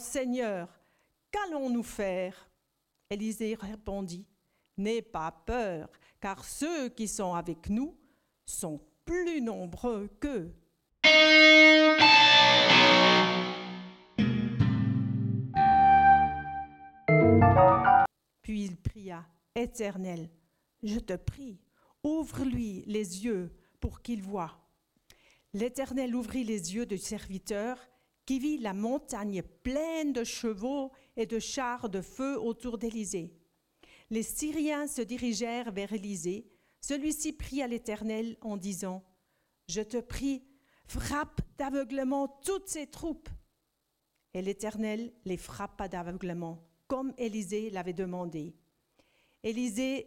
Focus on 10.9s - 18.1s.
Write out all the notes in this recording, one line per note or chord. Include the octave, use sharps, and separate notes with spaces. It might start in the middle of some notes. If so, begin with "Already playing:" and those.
D#4
B1 A5
F#3 B3
B2 G#3 A#3
A2 C3 G3
D2 G5
D#3 A4 E5 C7
G2 A#3 E4
B1 G2 C3 F5 A5 D6
C#5 F#5 A#5 D#6
D6
F#5 G5 B5 F6 F#6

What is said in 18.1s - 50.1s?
Puis il pria, Éternel, je te prie, Ouvre-lui les yeux pour qu'il voie. L'Éternel ouvrit les yeux du serviteur qui vit la montagne pleine de chevaux et de chars de feu autour d'Élysée. Les Syriens se dirigèrent vers Élysée. Celui-ci pria l'Éternel en disant Je te prie, frappe d'aveuglement toutes ces troupes. Et l'Éternel les frappa d'aveuglement, comme Élysée l'avait demandé. Élysée